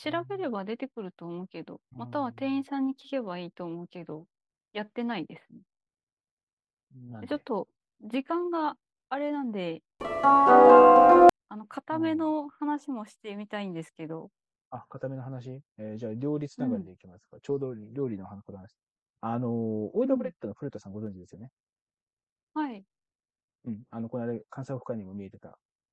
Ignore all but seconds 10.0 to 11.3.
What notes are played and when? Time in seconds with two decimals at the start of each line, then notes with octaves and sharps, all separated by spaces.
10.01 D5 E5
10.23 C#4
10.46 G3 B3 C#4 D#4
10.65 C5 F5
10.96 C4
11.09 F4 C5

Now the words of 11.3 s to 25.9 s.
あの、固めの話もしてみたいんですけど、あ、固めの話？えーじゃあ、料理つながりでいきますか。ちょうど料理の話。あのー、オイラブレッドの古田さんご存知ですよね？はい。うん。あの、この間、関西オフ会にも見えてた。